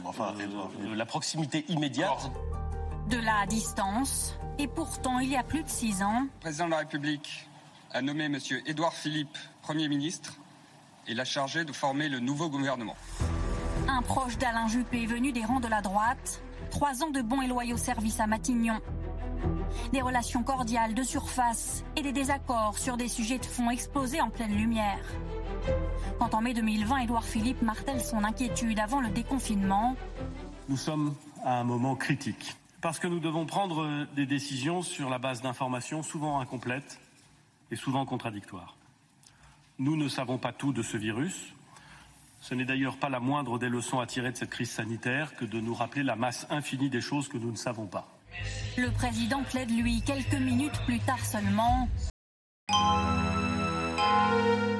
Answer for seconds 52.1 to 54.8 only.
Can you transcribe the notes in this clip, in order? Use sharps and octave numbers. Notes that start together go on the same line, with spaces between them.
E2 G2 G#5 C6 E6
G#2 B3 A#4 G#5 C6